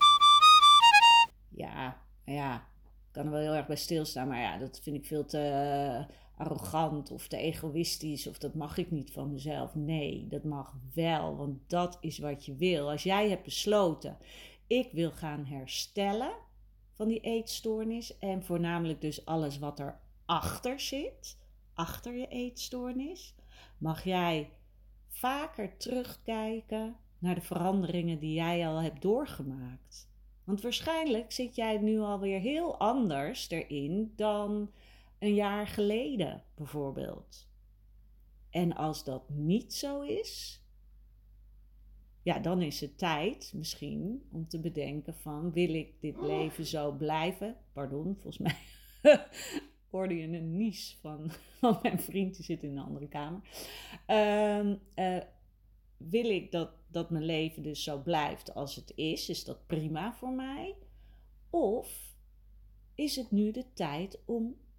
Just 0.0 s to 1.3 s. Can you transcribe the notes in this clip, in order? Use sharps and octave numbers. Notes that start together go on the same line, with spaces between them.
D6
D6
D#6
D6
A#5
G#5
A#5